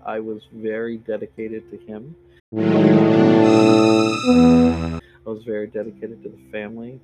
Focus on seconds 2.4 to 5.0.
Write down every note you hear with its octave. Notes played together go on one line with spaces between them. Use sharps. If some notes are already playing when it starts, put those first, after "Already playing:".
A2 D#3 F#3 G#3
B2 D4
D#6 E6
E2 B3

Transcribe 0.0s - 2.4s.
I was very dedicated to him.